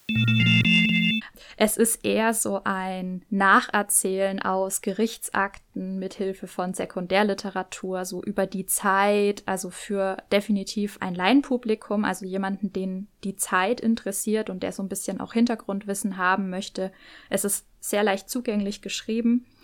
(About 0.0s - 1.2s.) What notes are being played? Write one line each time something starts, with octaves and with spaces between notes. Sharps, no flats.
A3
A#2
A3
F3
A3
F3 A3
F3